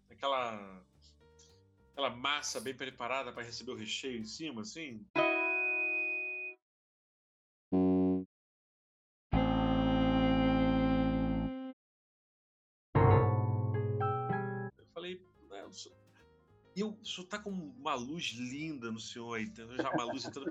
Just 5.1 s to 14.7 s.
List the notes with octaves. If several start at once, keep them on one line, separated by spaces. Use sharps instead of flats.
E4 F#4 D#5 D#7
F#2
A1 C4
G1 C2 B2 C#5 A#5 C6
G#2 B4 C#5 A5
G#4
G5 E6
G3 G#5